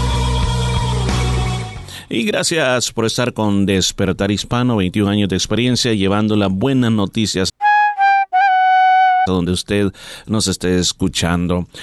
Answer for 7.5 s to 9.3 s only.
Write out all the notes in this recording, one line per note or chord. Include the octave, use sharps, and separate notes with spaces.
G#5
G5
F#5
G5
F#5